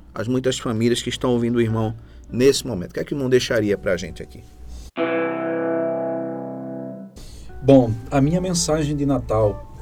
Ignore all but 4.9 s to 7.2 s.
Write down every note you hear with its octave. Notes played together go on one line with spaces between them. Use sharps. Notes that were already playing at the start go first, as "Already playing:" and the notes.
C2 E3